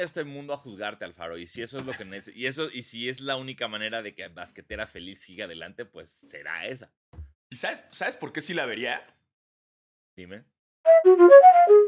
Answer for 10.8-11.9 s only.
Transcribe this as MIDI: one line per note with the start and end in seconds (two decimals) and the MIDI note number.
10.86 10.97 76
11.04 11.14 66
11.17 11.28 65
11.29 11.41 73
11.42 11.51 78
11.53 11.67 77
11.68 11.79 68